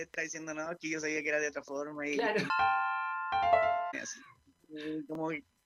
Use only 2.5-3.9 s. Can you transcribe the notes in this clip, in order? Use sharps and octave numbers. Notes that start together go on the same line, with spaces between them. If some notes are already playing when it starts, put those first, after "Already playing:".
Already playing: A5 C6 F6 A6 E7
G5
G5
F5
E5
F5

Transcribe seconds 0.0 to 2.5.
está diciendo, no, que yo sabía que era de otra forma y claro.